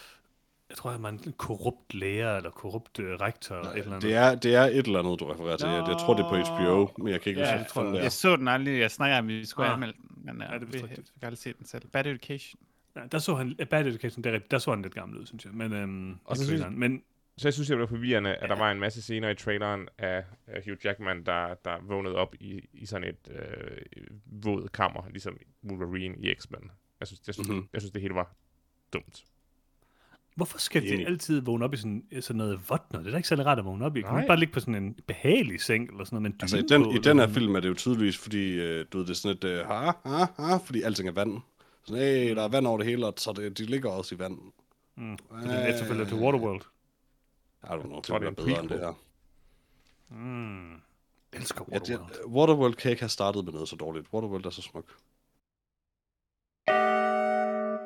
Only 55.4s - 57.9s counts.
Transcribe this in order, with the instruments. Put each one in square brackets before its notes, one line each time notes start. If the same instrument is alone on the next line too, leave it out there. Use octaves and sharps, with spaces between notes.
[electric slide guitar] A3 G4 D#5 [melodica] F#5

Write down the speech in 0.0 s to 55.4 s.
jeg tror, han var en korrupt lærer, eller korrupt øh, rektor, eller et eller andet. Det er, det er et eller andet, du refererer til. Jeg, jeg tror, det er på HBO, men jeg kan ikke Ja, huske, jeg tror, Jeg er. så den aldrig. Jeg snakker om, at vi skulle Ah. anmelde den, men Ja, ja, det er vi har rigtigt. aldrig set den selv. Bad Education. Ja, der så han, Bad Education, der, der så han lidt gammel ud, synes jeg. Men, øhm, Og så synes- traileren. men Så jeg synes, det var forvirrende, at der var en masse scener i traileren af Hugh Jackman, der, der vågnede op i, i sådan et øh, våd kammer, ligesom Wolverine i X-Men. Jeg synes, jeg, synes, Mhm. mm-hmm. jeg synes, det hele var dumt. Hvorfor skal de Enig. altid vågne op i sådan, sådan noget vådt noget? Det er da ikke særlig rart at vågne op i. Kan man Nej. bare ligge på sådan en behagelig seng, eller sådan noget Altså, i den, i den her film er det jo tydeligvis, fordi øh, du ved, det er sådan et, øh, ha, ha, ha, fordi alting er vand. Sådan, hey, der er vand over det hele, og så det, de ligger også i vand. Mm. Så det er en efterfølger til Waterworld. I don't know, det tror, det er bliver bedre end det her. Mm. Jeg elsker Ja, Waterworld. det, Waterworld kan ikke have startet med noget så dårligt. Waterworld er så smuk.